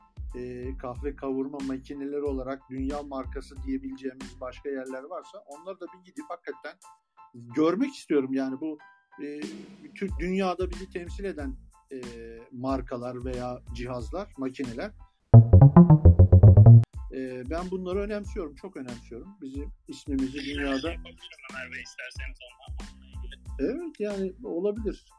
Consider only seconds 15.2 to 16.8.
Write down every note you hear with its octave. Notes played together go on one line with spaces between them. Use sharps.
A#2
F#2
C#3
F3
D#3
F2
F#2
F#2
G#2
F#2
G#2
A#2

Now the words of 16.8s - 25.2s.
E, ben bunları önemsiyorum, çok önemsiyorum. Bizim ismimizi dünyada isterseniz ondan. Evet yani olabilir.